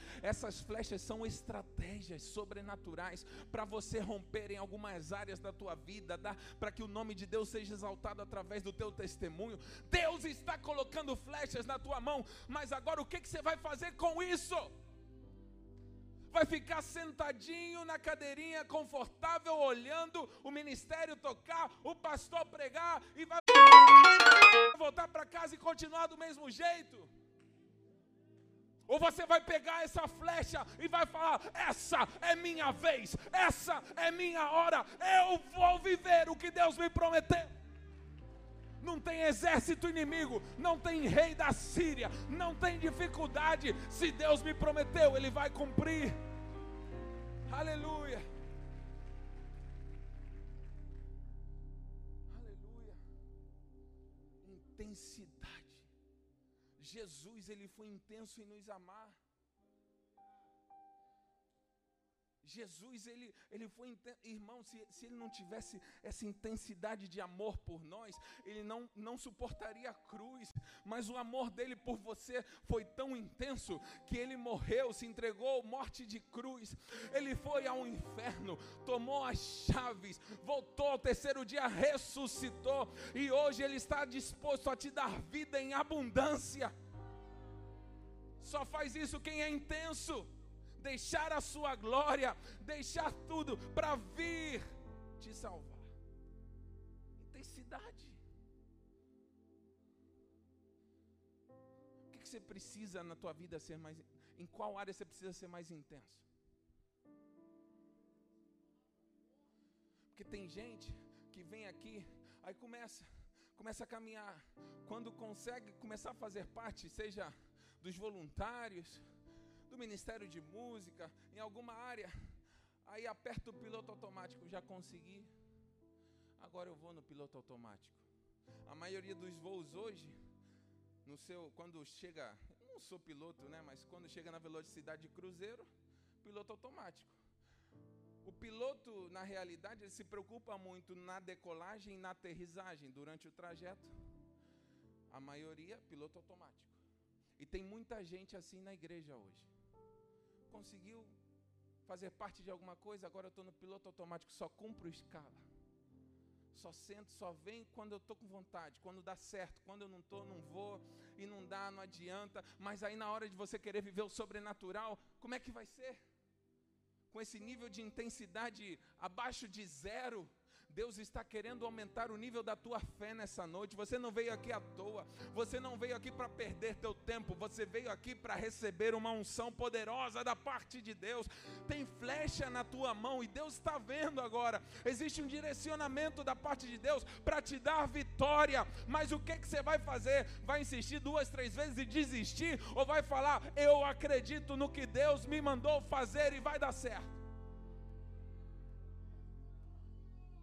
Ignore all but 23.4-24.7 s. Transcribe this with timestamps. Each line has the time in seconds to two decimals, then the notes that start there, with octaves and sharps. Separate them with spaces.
23.48 B4
23.54 C#4 C#5
23.67 C#6
23.71 C#4 B5
23.87 C#4 C#6
24.04 F#4 F6
24.20 A#3 F6
24.26 F#6
24.31 G#4 F6
24.42 D#6
24.52 A#3